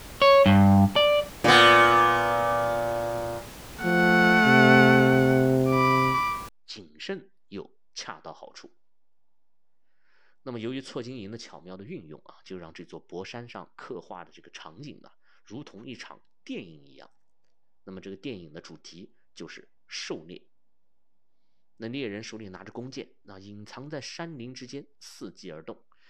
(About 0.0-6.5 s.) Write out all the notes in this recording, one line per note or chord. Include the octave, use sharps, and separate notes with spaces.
C#5
G2
D5
A#2 B3
F3 A3 F#5
C3
B5 D6